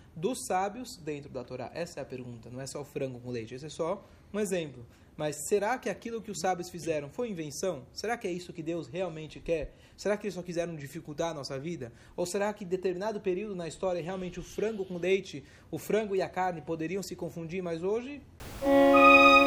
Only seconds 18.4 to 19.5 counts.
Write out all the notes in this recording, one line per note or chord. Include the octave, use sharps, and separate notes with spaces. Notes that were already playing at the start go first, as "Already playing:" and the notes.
C#4 F4
D#6